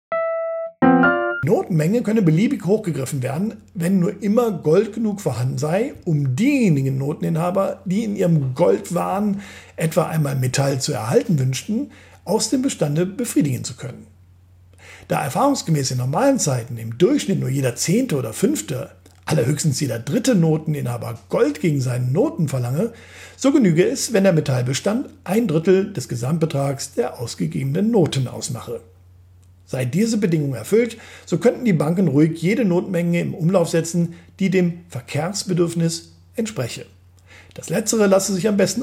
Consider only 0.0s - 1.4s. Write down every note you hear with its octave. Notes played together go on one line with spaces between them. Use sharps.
E5
F3 B3 C4
F4 D5 F6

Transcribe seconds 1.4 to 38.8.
Notenmenge könne beliebig hochgegriffen werden, wenn nur immer Gold genug vorhanden sei, um diejenigen Noteninhaber, die in ihrem Goldwahn etwa einmal Metall zu erhalten wünschten, aus dem Bestande befriedigen zu können. Da erfahrungsgemäß in normalen Zeiten im Durchschnitt nur jeder zehnte oder fünfte, allerhöchstens jeder dritte Noteninhaber Gold gegen seinen Noten verlange, so genüge es, wenn der Metallbestand ein Drittel des Gesamtbetrags der ausgegebenen Noten ausmache. Sei diese Bedingung erfüllt, so könnten die Banken ruhig jede Notmenge im Umlauf setzen, die dem Verkehrsbedürfnis entspreche. Das letztere lasse sich am besten